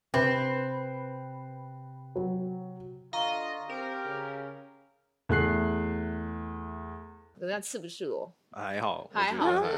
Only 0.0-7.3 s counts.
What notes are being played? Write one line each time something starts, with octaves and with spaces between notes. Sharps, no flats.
C3 C4 B4
F#3
D3 F4 D#5 F5 A#5 C#6
C4 G4 A#4
C#3
E2 A3 F#6 C7